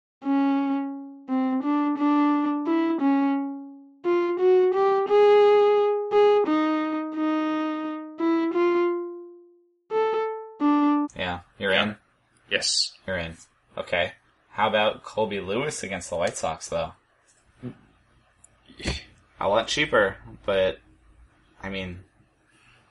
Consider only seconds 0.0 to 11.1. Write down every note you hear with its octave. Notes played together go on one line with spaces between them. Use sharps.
C#4
C4
D4
D4
E4
C#4
F4
F#4
G4
G#4
G#4
D#4
D#4
E4
F4
A4
D4